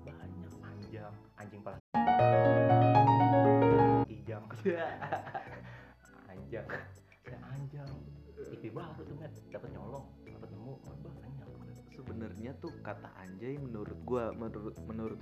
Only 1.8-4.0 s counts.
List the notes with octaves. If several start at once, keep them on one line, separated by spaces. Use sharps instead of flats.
A#3 G#5
F#5
A#2 D#5
C#5
C#4 C#5
D#5
A#2 F#5
D#5
C#3 G#5
A#5
C#4 F#5
C#5
A#3 G#4
A#4
C#2
G#5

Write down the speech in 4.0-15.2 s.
kijang anjang kayak anjang TV baru tuh met dapat nyolong dapat nemu banyak Sebenarnya tuh kata anjay menurut gua menurut menurut